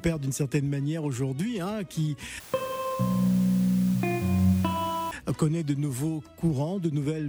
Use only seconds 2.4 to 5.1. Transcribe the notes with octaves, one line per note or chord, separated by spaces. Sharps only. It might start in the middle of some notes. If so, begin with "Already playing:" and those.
C5
B1
F4
F#2
E4